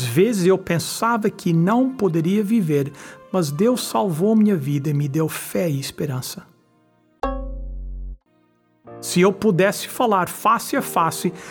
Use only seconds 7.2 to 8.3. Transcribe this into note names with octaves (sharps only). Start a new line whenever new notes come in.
F#1 C4 C#5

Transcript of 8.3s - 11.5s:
Se eu pudesse falar face a face